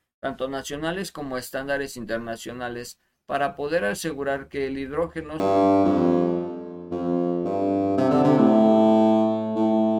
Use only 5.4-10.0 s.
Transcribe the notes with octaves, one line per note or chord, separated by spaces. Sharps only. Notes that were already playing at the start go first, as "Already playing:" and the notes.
Already playing: G2
F2
F2
G2
C3
D3
C3
A2
A2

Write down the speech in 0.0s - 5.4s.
tanto nacionales como estándares internacionales, para poder asegurar que el hidrógeno